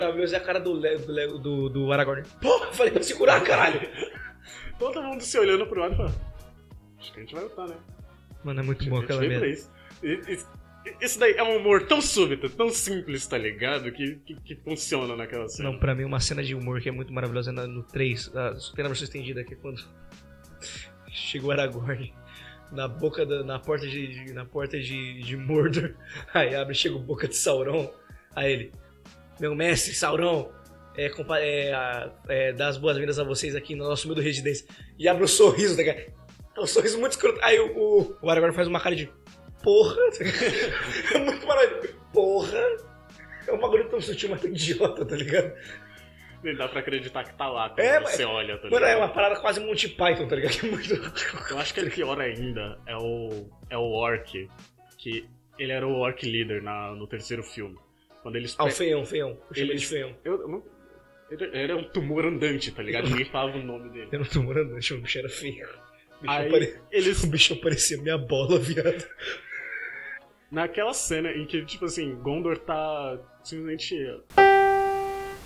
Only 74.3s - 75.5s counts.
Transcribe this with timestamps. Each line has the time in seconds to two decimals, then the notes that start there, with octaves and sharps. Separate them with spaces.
74.38 G4